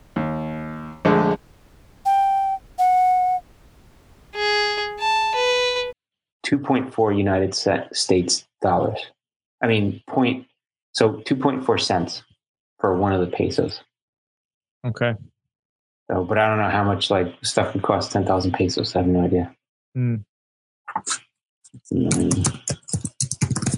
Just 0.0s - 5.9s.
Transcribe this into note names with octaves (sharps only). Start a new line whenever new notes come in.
D#2
A#1 D3 G#3 A3
G5
F#5
G#4
A5
B4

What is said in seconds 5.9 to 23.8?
two point four United States dollars. I mean, point So two point four cents for one of the pesos. Okay. So, but I don't know how much like stuff would cost ten thousand pesos. I have no idea. Hmm. Mm.